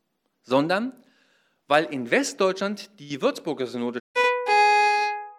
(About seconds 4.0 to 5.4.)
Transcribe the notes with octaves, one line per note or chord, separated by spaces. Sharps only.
B4
G#4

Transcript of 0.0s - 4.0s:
sondern weil in Westdeutschland die Würzburger Synode